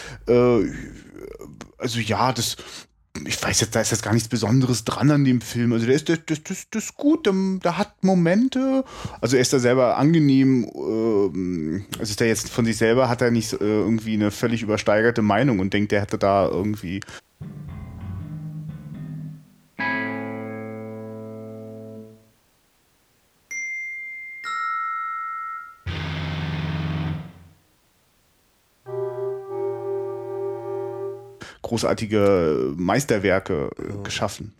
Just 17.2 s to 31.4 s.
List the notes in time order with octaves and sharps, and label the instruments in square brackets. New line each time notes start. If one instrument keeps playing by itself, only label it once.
[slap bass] D3 F3 G3 G#3
E1 A1 F2 G#3
F#2 A2 E3
D#3 E3 G#3 D4
D3 E3 F#3 A3
D#3 G3 B3 C4
[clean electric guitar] A2 C4 G#5 B5
[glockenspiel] C7
E6 F6 A#6
[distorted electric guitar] F2 D#3
[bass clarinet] B2 [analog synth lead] G4
[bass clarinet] A#2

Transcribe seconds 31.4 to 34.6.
großartige Meisterwerke äh, geschaffen.